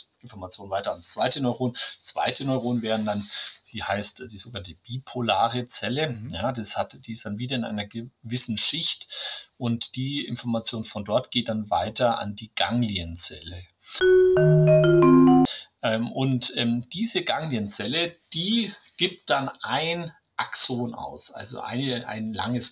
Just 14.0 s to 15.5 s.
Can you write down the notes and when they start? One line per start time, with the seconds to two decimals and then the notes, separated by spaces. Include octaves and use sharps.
14.01 F#4
14.37 D#3
14.67 D#5
14.84 F4
15.02 C4
15.27 F#5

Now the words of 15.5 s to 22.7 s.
Ähm, und ähm, diese Ganglienzelle, die gibt dann ein Axon aus, also eine, ein langes